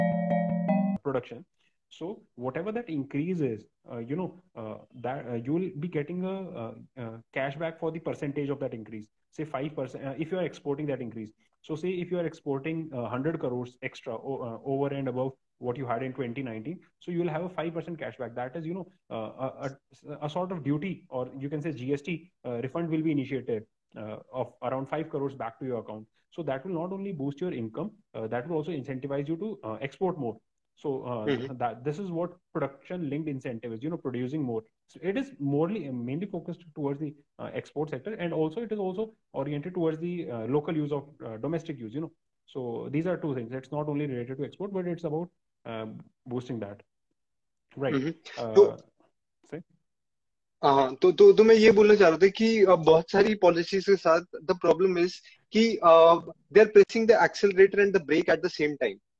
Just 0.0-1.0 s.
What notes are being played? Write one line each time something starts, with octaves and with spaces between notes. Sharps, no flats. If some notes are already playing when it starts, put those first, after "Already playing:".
Already playing: F3 D5 F5
F3
F3 D5 F5
F3
G3 D#5 G5